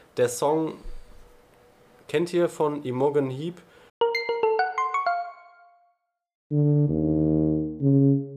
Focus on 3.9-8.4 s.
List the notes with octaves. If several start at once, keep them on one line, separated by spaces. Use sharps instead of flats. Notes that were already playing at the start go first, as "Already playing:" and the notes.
A#4
C7
A#4
A4
F#5
C6
C#6
F5
D3
D#2
C#3